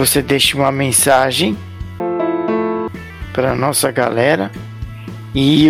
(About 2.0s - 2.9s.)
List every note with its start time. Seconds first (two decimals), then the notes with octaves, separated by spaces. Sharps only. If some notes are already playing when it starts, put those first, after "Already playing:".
Already playing: F3 A3 A4
2.20 E4
2.48 A3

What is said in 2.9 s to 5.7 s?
para nossa galera e